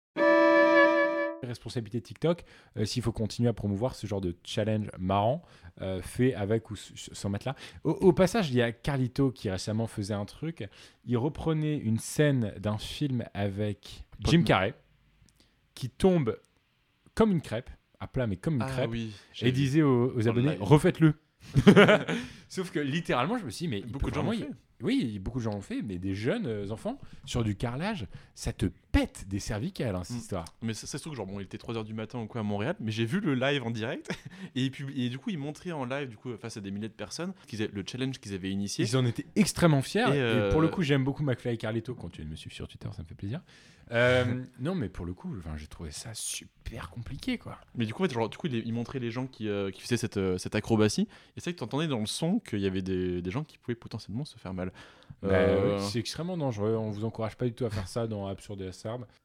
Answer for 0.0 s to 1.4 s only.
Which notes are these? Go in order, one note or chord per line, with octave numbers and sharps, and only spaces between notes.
E4 D5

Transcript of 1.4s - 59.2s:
responsabilité TikTok. euh, S'il faut continuer à promouvoir ce genre de challenge marrant, euh, fait avec ou s- sans là. Au, au passage, il y a Carlito qui récemment faisait un truc. Il reprenait une scène d'un film avec Jim Carrey qui tombe comme une crêpe, à plat, mais comme une Ah crêpe, oui. j'ai et vu. disait aux, abonnés live. refaites-le. Sauf que littéralement, je me suis dit, mais Beaucoup de gens l'ont fait. Oui, beaucoup de gens l'ont fait, mais des jeunes euh, enfants sur du carrelage, ça te pète des cervicales, hein, cette Mm. histoire. Mais ça, ça se trouve, genre, bon, il était 3h du matin ou quoi à Montréal, mais j'ai vu le live en direct, et, puis, et du coup, ils montraient en live, du coup, face à des milliers de personnes, qu'ils avaient- le challenge qu'ils avaient initié. Ils en étaient extrêmement fiers. Et, Et, euh, pour le coup, j'aime beaucoup McFly et Carlito. Continue de me suivre sur Twitter, ça me fait plaisir. Euh, non, mais pour le coup, enfin, j'ai trouvé ça super compliqué, quoi. Mais du coup, en fait, genre, du coup, il, il montrait les gens qui, euh, qui faisaient cette, euh, cette acrobatie, et c'est vrai que tu entendais dans le son qu'il y avait des, des gens qui pouvaient potentiellement se faire mal. Bah, Euh, oui, c'est extrêmement dangereux. On vous encourage pas du tout à faire ça dans Absurde et.